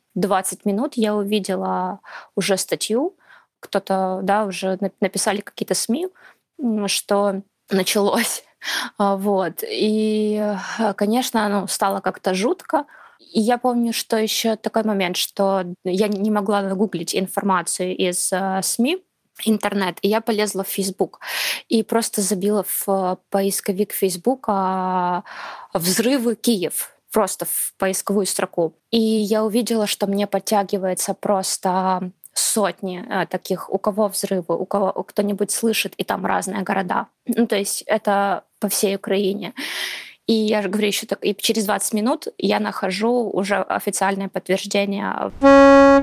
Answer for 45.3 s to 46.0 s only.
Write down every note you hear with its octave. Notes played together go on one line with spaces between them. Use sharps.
C#4